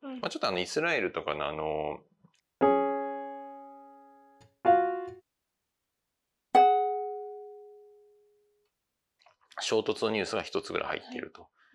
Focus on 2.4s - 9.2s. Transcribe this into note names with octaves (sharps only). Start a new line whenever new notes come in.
C#4 G#4
F4 F#4 F5
G#4 F#5